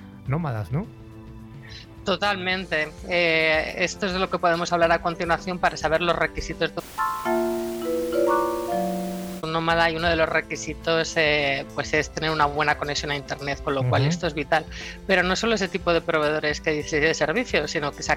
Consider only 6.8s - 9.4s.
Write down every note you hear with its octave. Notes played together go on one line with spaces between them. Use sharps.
A5 C6 C#6 E6 F6 A6
A#3 F4 E5 F#5 A5 A6
E4 B4
E4 F4 B4 C#5 D5
A#5 C#6 D6 F#6
F#3 D5 F5